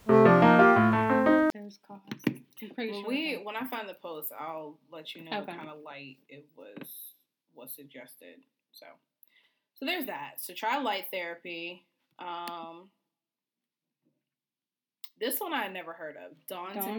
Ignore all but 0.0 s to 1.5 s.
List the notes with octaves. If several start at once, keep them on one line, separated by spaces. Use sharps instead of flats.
C3 A3
F3 D4
A#3 D#4
F4 G4
A2
A3
C4
D#4